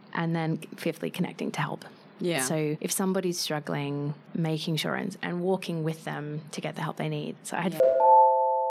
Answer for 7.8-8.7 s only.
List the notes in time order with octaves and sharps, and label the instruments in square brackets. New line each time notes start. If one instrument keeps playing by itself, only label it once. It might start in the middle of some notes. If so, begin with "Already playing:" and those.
Already playing: [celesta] C5 E5
A5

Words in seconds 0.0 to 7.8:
And then, fifthly, connecting to help. Yeah. So if somebody's struggling, making sure and, and walking with them to get the help they need. So I had yeah.